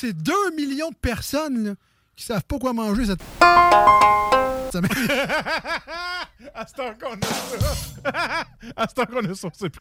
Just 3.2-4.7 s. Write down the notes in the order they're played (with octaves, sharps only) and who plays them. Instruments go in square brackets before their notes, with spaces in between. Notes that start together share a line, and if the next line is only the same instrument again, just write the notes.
[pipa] F4 [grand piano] D6
[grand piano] C6
[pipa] G#3
[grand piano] C6
[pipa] G#3 [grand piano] C6
[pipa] C4